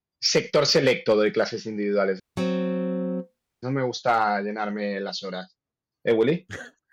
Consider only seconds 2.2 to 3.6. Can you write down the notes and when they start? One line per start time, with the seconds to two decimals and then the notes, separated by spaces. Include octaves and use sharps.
2.37 F#3 C4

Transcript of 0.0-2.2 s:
sector selecto de clases individuales.